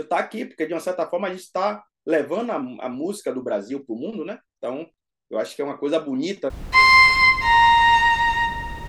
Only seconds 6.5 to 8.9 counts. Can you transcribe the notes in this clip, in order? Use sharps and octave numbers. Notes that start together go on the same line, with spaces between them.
C6
A#5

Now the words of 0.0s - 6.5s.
estar tá aqui, porque de uma certa forma a gente está levando a, a, música do Brasil para o mundo, né? Então eu acho que é uma coisa bonita,